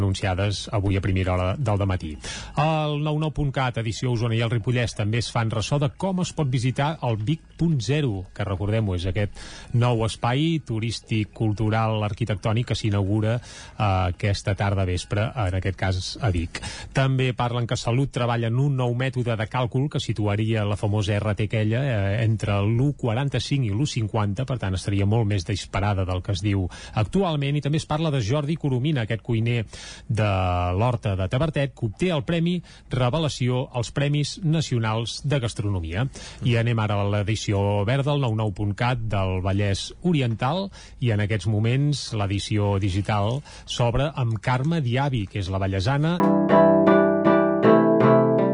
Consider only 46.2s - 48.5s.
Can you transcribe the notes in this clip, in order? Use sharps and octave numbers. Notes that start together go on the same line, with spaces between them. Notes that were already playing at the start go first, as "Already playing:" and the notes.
Already playing: G2 E3 G3 E4
G2 E3 G3 E4
E3 G3 D4 G4
E3 G3 D4 G4
C3 E3 A3 E4
C3 E3 A3 E4
G3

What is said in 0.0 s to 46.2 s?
anunciades avui a primera hora del matí. El 99.cat, edició Osona i el Ripollès també es fan ressò de com es pot visitar el Vic.0, que recordem-ho, és aquest nou espai turístic, cultural, arquitectònic que s'inaugura eh, aquesta tarda vespre, en aquest cas a Vic. També parlen que Salut treballa en un nou mètode de càlcul que situaria la famosa RT aquella eh, entre l'1,45 i l'1,50, per tant estaria molt més disparada del que es diu actualment, i també es parla de Jordi Coromina, aquest cuiner de l'Horta de Tabertet, que obté el Premi Revelació als Premis Nacionals de Gastronomia. I anem ara a l'edició verda, el 99.cat del Vallès Oriental, i en aquests moments l'edició digital s'obre amb Carme Diabi, que és la vallesana